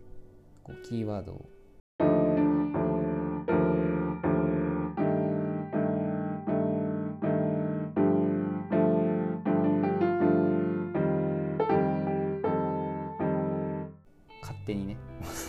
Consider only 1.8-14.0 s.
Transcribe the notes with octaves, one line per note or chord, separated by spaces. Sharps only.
D#2 D3 F3 A3 D#4
D4
D#2 D3 F3 A3
D#2 D3 F3 A3 A#4
D#2 D3 F3 A3
G2 D#3 A3 G4
G2 D#3 A3
G2 D#3 A3
G2 D#3 A3
G2 D3 F3 A3 G4
G2 D3 F3 A3
G2 D3 F3 A3 G4
D4
G4
F4
G2 D3 F3 A3
F2 D#3 G3
A4
F2 D#3 G3 G4
G4
F2 D#3 G3 A4
F2 D#3 G3